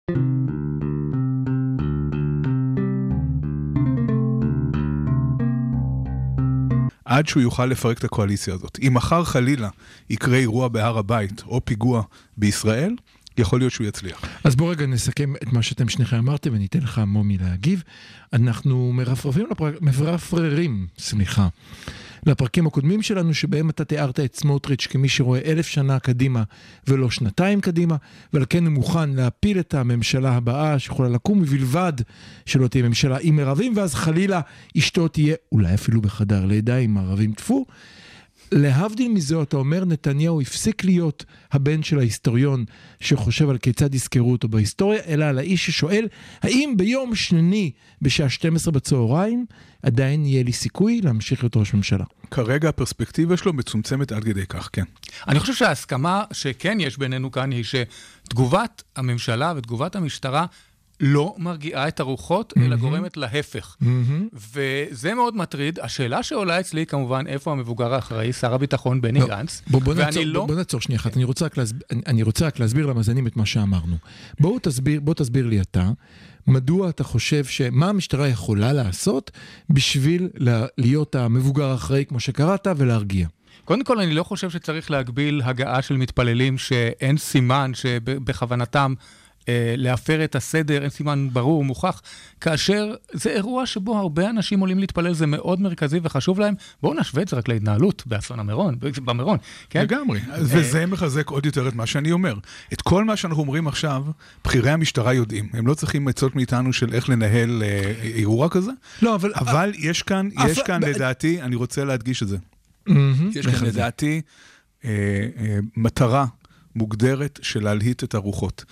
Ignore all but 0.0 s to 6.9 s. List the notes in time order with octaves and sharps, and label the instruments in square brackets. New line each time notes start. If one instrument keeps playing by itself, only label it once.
[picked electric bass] F3
C3 D#3
D2
D2
C3
C3
D2
D2
C3
C3 G3
D2
D2
C3 D4
C4
A#3
C3 A3
D2
D2
C3
C3 A#3
C2
C2
C3
C3 A#3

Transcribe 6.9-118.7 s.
עד שהוא יוכל לפרק את הקואליציה הזאת. אם מחר חלילה יקרה אירוע בהר הבית או פיגוע בישראל, יכול להיות שהוא יצליח. אז בואו רגע נסכם את מה שאתם שניכם אמרתם ואני אתן לך מומי להגיב. אנחנו מרפרפים, מרפררים, סליחה, לפרקים הקודמים שלנו שבהם אתה תיארת את סמוטריץ' כמי שרואה אלף שנה קדימה ולא שנתיים קדימה, ועל כן הוא מוכן להפיל את הממשלה הבאה שיכולה לקום ובלבד שלא תהיה ממשלה עם ערבים ואז חלילה אשתו תהיה אולי אפילו בחדר לידה עם ערבים טפו. להבדיל מזה, אתה אומר, נתניהו הפסיק להיות הבן של ההיסטוריון שחושב על כיצד יזכרו אותו בהיסטוריה, אלא על האיש ששואל, האם ביום שני בשעה 12 בצהריים עדיין יהיה לי סיכוי להמשיך להיות ראש ממשלה? כרגע הפרספקטיבה שלו מצומצמת עד כדי כך, כן. אני חושב שההסכמה שכן יש בינינו כאן היא שתגובת הממשלה ותגובת המשטרה לא מרגיעה את הרוחות, אלא גורמת להפך. וזה מאוד מטריד. השאלה שעולה אצלי היא כמובן, איפה המבוגר האחראי, שר הביטחון בני לא, גנץ? בוא, בוא, ואני נעצור, לא... בוא, בוא נעצור שנייה אחת, אני רוצה, רק להסביר, אני, רוצה רק להסביר למאזינים את מה שאמרנו. בואו תסביר, בוא תסביר לי אתה, מדוע אתה חושב ש... מה המשטרה יכולה לעשות בשביל לה, להיות המבוגר האחראי, כמו שקראת, ולהרגיע. קודם כל, אני לא חושב שצריך להגביל הגעה של מתפללים שאין סימן שבכוונתם אה, להפר את הסדר, אין סימן ברור, מוכח, כאשר זה אירוע שבו הרבה אנשים עולים להתפלל, זה מאוד מרכזי וחשוב להם. בואו נשווה את זה רק להתנהלות באסון המירון, במירון, כן? לגמרי, וזה מחזק עוד יותר את מה שאני אומר. את כל מה שאנחנו אומרים עכשיו, בכירי המשטרה יודעים. הם לא צריכים עצות מאיתנו של איך לנהל אה, אירוע כזה, לא, אבל... אבל יש כאן, יש כאן לדעתי, אני רוצה להדגיש את זה, יש לך כאן. לדעתי אה, אה, מטרה מוגדרת של להלהיט את הרוחות.